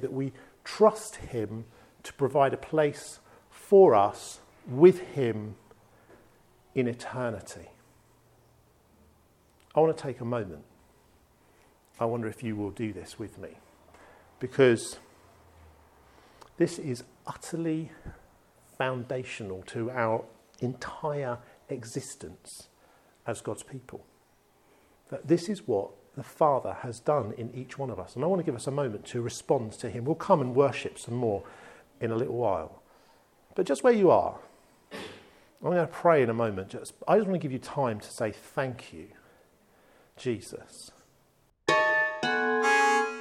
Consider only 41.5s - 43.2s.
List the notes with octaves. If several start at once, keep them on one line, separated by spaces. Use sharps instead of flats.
C#5 D#5 A5
B3 A4 F#5 G#5 C6
C#4 G#4 G#5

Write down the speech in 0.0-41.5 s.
that we trust Him to provide a place for us with Him in eternity. I want to take a moment. I wonder if you will do this with me. Because this is utterly foundational to our entire existence as God's people. That this is what the Father has done in each one of us. And I want to give us a moment to respond to Him. We'll come and worship some more in a little while. But just where you are, I'm going to pray in a moment. Just, I just want to give you time to say thank you, Jesus.